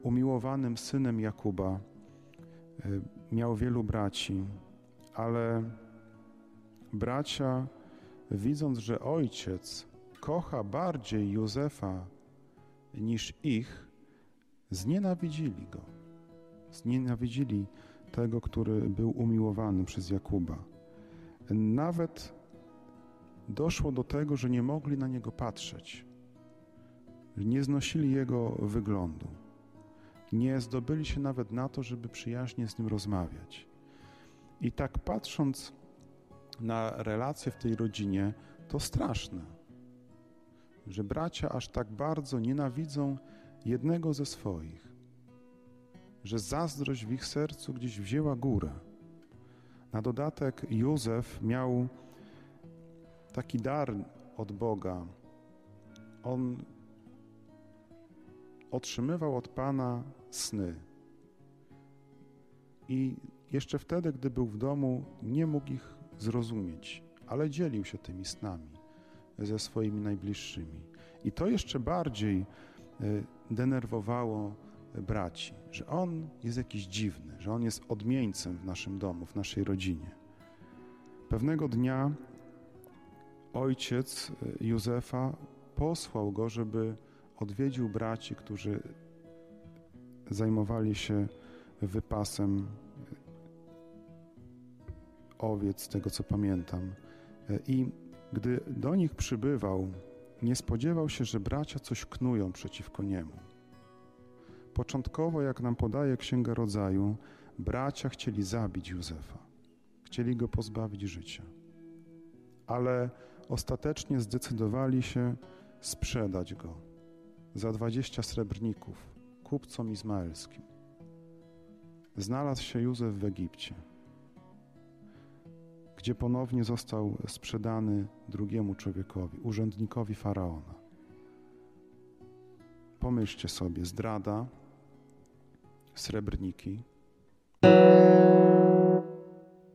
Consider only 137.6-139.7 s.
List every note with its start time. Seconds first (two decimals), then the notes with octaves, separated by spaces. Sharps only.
137.63 E3 F#3